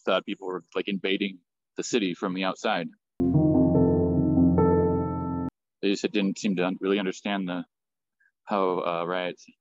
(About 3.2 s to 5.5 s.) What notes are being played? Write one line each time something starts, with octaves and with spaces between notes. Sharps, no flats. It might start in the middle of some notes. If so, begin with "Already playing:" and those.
Already playing: F2 C3 F4
D#3
F2
C3 A4
F2
D#3
F2
C3 A4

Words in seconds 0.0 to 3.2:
thought people were like invading the city from the outside.